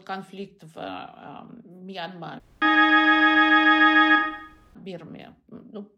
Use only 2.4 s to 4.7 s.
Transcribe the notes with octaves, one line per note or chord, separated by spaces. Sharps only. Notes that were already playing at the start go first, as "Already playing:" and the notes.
D#4 G#5